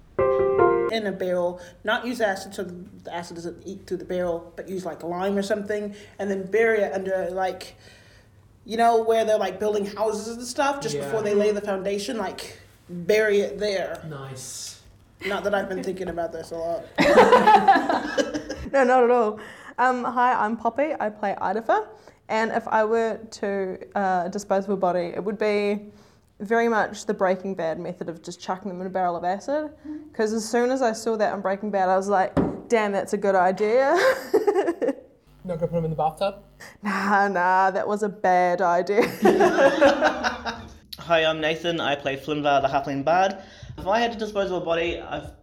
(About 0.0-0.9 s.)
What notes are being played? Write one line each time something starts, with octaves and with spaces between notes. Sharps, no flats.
G4 C5
G4
F4 A#4